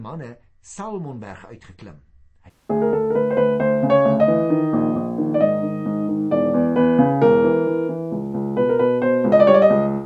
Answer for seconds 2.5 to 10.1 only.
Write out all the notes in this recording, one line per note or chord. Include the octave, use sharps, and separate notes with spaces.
D2 G#4
A#4
D2 A4
A#4
D2 B4
C5
D2 B4
D2 C5
C#3
C#5
D2
D#5
E3
D#3
A#1
A#1
D#3
D5
G#2 D#5
D#3
G#2
D#3
E1 D5
E2
E2 B4
C#3
E1 A#4
E3
E3
E3
C#2
C#2
B2 B4
A#4
B2 B4
B2 C5
C#2
D#5
D5
G3 C#5
D5
D#5
C#2